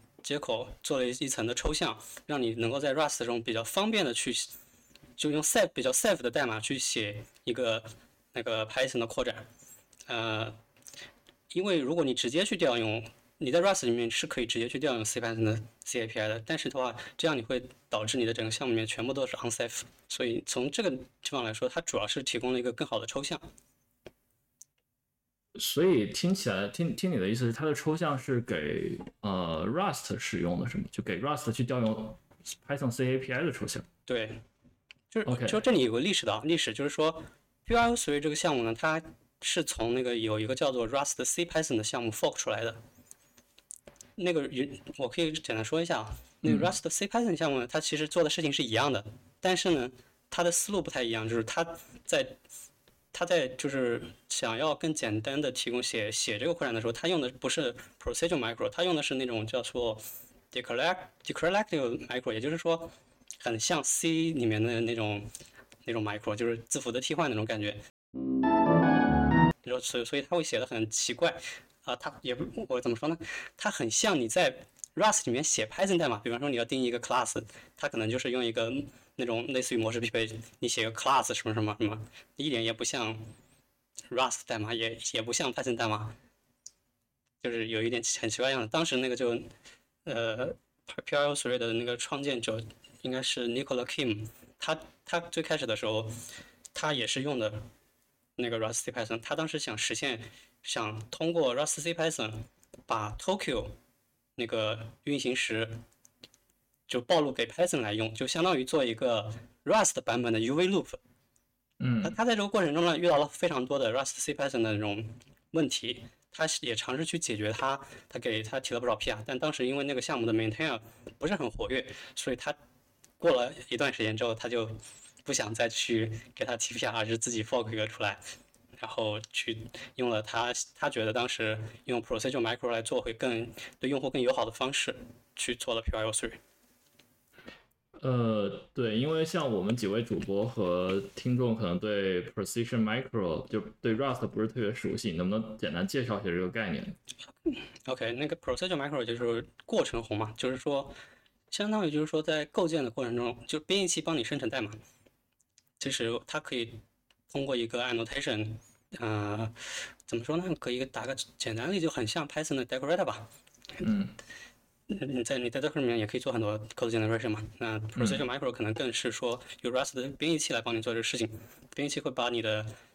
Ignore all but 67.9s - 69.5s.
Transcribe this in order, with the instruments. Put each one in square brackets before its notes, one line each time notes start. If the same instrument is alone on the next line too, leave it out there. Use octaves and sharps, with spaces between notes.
[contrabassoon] C2
[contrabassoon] F#1 [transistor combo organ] E4 A5
[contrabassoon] F2 [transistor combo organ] E3 D5
[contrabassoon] D1 [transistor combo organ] F#5 G#5
[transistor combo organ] D2
[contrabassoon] B2 [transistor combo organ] E3 A#5